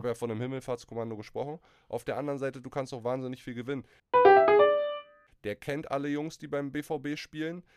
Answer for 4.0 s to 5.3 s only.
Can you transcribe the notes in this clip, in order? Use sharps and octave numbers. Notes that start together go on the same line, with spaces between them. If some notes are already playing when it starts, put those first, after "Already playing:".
B4
G4
E5
G#4
D5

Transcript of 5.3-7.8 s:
Der kennt alle Jungs, die beim BVB spielen.